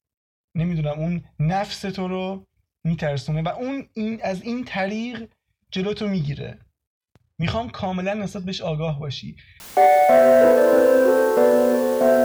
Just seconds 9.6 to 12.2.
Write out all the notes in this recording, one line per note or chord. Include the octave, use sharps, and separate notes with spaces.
G4 D5 F#5
B3 C5 E5
C5
E4 A4 B4
D5
C5
C4 B4
C5
F#4 A4
B3 B4 D5
C5
F#4 A4
C5
B3 C5 E5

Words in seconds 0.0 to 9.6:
نمی‌دونم اون نفس تو رو میترسونه و اون این از این طریق جلوتو می‌گیره. می‌خوام کاملا نسبت بهش آگاه باشی.